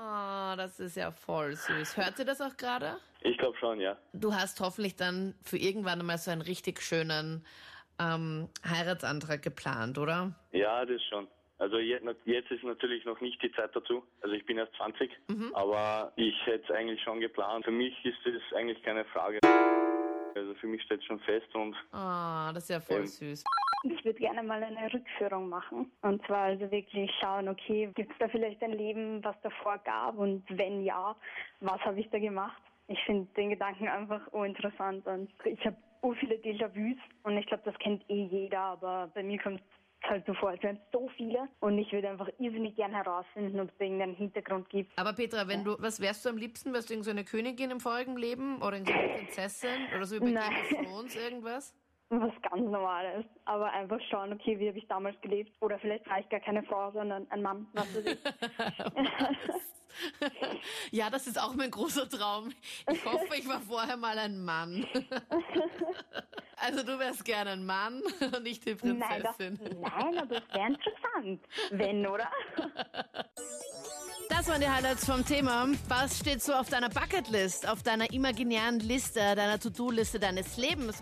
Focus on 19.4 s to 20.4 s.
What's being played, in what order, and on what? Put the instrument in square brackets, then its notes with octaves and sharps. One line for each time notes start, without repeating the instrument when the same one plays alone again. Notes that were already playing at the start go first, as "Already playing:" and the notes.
[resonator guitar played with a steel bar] E4 F4 G#4 A#4 D5 F#5